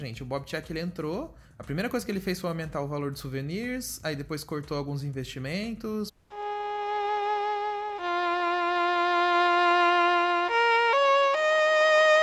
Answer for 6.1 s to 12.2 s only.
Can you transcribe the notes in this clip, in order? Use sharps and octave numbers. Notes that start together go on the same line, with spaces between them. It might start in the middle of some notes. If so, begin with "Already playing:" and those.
G#4
F4
A#4
C#5
D#5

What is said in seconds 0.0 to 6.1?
gente. O Bob Chapek ele entrou. A primeira coisa que ele fez foi aumentar o valor de souvenirs. Aí depois cortou alguns investimentos,